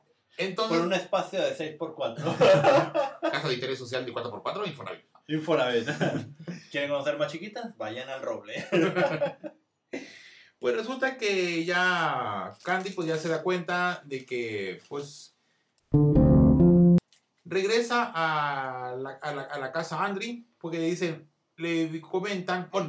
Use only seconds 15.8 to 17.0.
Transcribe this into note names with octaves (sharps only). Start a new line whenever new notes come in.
D3
F1 D2 C4
F3